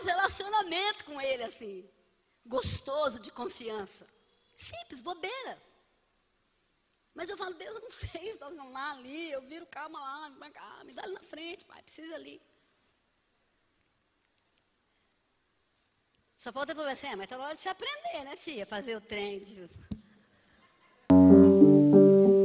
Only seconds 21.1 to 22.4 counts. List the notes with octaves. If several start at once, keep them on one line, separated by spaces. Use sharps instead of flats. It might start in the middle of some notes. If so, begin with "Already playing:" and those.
Already playing: F#2
G3
D3
G3
G3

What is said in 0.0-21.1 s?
relacionamentos com ele assim gostoso de confiança. Simples, bobeira. Mas eu falo, Deus, eu não sei se nós vamos lá ali, eu viro calma lá, cá, me dá ali na frente, pai, precisa ali. Só falta assim, é, mas tá na hora de se aprender, né, filha? Fazer o trem. De...